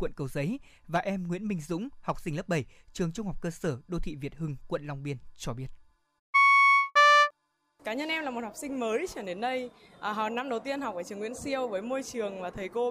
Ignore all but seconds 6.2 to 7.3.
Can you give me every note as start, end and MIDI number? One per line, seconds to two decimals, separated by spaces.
6.35 6.82 85
6.96 7.23 74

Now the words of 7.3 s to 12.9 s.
Cá nhân em là một học sinh mới chuyển đến đây, à, năm đầu tiên học ở trường Nguyễn Siêu với môi trường và thầy cô